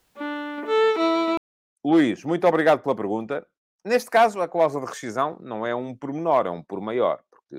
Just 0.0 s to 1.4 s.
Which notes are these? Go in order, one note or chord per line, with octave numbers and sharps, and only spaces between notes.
D4
A4
E4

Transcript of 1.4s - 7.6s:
Luís, muito obrigado pela pergunta. Neste caso, a cláusula de rescisão não é um pormenor, é um por maior, porque